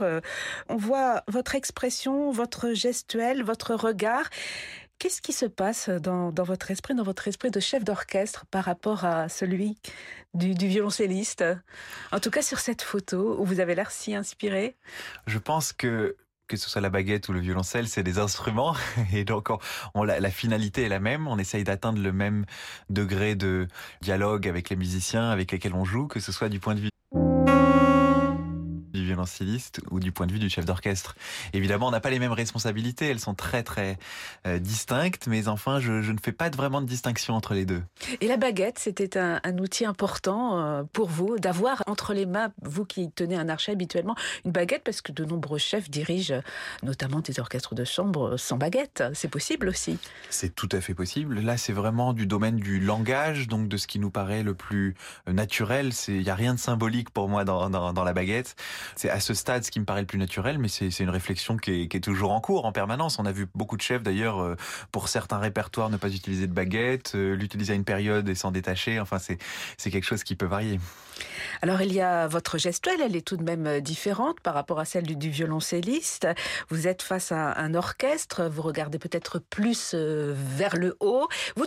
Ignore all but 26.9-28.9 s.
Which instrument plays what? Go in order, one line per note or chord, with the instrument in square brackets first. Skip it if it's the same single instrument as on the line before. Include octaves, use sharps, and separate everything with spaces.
[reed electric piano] E2 E3 D4 [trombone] C4
[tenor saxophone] C#4